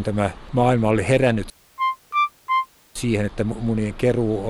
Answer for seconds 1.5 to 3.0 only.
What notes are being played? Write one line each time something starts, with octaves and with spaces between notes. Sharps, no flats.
C6
D6
C6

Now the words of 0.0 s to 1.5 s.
tämä maailma oli herännyt